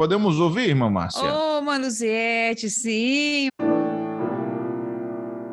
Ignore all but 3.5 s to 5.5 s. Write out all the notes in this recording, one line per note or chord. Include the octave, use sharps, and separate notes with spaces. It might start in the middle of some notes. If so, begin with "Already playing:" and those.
A2 E3 A3 D4
C2 A#2 G3 A#3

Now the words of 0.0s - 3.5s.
Podemos ouvir, irmã Márcia? Ô, oh, irmã Luziette, sim.